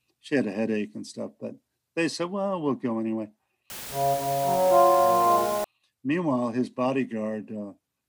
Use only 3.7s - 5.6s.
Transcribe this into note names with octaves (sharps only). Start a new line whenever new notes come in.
C#3
C#3
F#3
F4
A#2
G#3